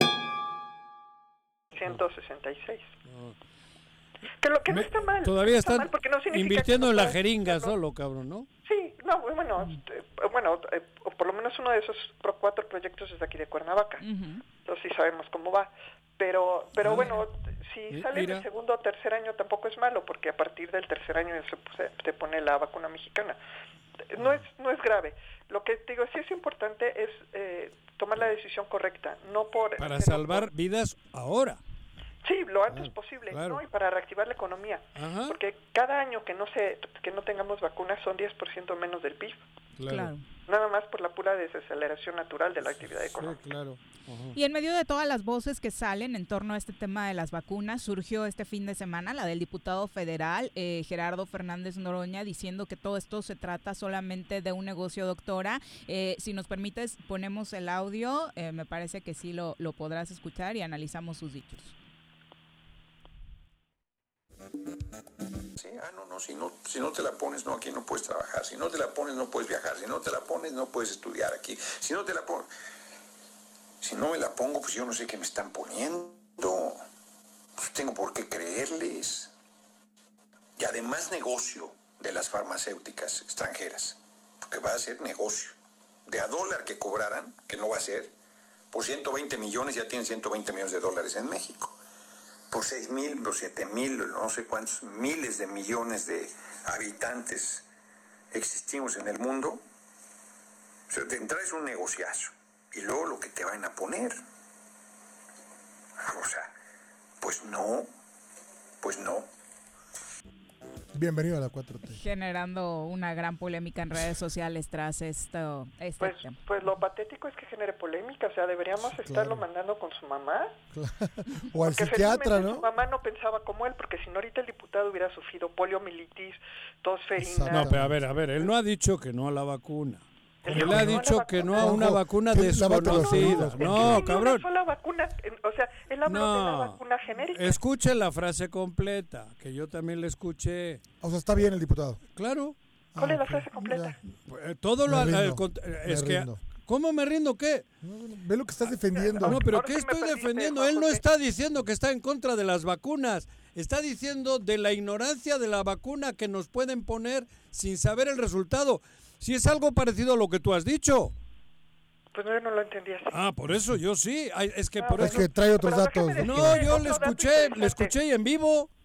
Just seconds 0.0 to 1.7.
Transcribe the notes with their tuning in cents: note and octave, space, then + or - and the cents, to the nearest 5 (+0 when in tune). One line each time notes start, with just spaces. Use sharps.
G#5 +0 D6 +5